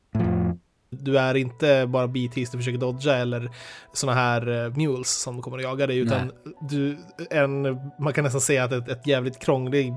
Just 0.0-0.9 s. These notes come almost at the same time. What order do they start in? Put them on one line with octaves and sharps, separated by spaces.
A2 F3 F2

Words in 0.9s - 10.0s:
du är inte bara BTs du försöker dodga eller sådana här uh, mules som kommer att jaga dig, utan du, en, man kan nästan säga att ett, ett jävligt krånglig